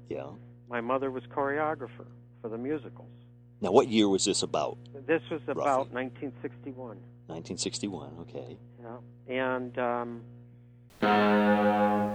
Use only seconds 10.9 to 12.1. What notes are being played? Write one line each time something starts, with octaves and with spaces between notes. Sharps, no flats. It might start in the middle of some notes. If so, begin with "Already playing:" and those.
G#2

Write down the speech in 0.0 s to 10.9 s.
Yeah. My mother was choreographer for the musicals. Now, what year was this about? This was about Roughly. 1961. 1961. Okay. Yeah, and um,